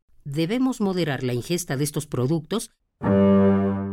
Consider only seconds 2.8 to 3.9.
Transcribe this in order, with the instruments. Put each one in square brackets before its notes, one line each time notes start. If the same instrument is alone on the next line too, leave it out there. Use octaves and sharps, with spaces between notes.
[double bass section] G2 G3